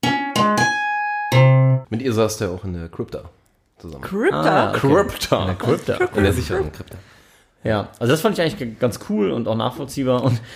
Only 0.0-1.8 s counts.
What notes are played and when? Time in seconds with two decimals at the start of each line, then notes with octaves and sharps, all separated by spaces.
0.03 C#4
0.36 G#3
0.57 G#5
1.32 C3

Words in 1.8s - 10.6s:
Mit ihr saß der auch in der Krypta zusammen. Krypta. Ah, okay. Krypta. Ja, Krypta. In der sicheren Krypta. Ja, also das fand ich eigentlich ganz cool und auch nachvollziehbar. Und